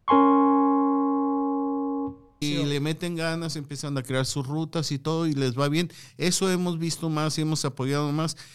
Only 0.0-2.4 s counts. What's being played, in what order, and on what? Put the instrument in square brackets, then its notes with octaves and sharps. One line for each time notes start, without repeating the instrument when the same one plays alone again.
[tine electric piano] C#4 A#4 G#5 C6 C#6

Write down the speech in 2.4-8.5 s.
Y le meten ganas, empiezan a crear sus rutas y todo y les va bien. Eso hemos visto más y hemos apoyado más